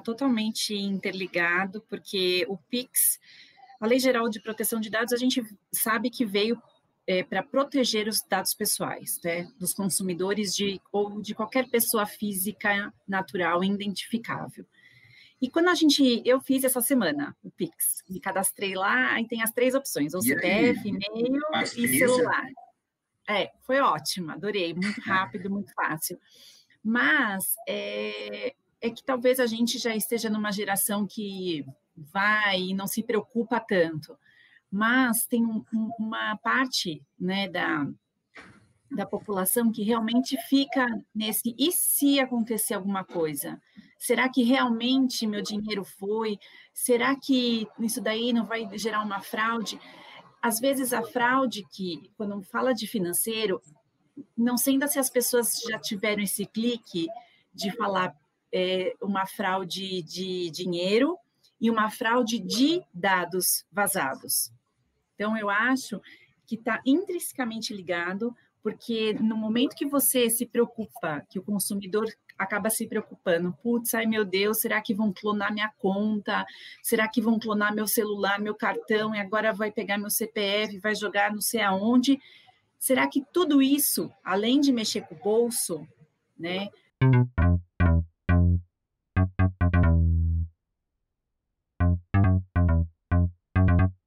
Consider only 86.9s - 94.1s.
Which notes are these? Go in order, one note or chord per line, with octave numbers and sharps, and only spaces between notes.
C3
B2
E2
F2
F2
E2
F2
F#2
F#2
F2
F2
E2
F2
G2
F#2
F2
E2
F2
F#2
F2
F#2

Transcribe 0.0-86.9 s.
totalmente interligado, porque o PIX, a Lei Geral de Proteção de Dados, a gente sabe que veio é, para proteger os dados pessoais, né, dos consumidores de, ou de qualquer pessoa física natural identificável. E quando a gente, eu fiz essa semana o Pix, me cadastrei lá, e tem as três opções, ou CPF, e-mail e celular. É, foi ótima, adorei, muito rápido, muito fácil. Mas é, é que talvez a gente já esteja numa geração que vai e não se preocupa tanto. Mas tem um, uma parte né, da, da população que realmente fica nesse e se acontecer alguma coisa? Será que realmente meu dinheiro foi? Será que isso daí não vai gerar uma fraude? às vezes a fraude que, quando fala de financeiro, não sei ainda se as pessoas já tiveram esse clique de falar é, uma fraude de dinheiro e uma fraude de dados vazados. Então, eu acho que está intrinsecamente ligado, porque no momento que você se preocupa, que o consumidor acaba se preocupando. Putz, ai meu Deus, será que vão clonar minha conta? Será que vão clonar meu celular, meu cartão? E agora vai pegar meu CPF, vai jogar não sei aonde? Será que tudo isso, além de mexer com o bolso, né,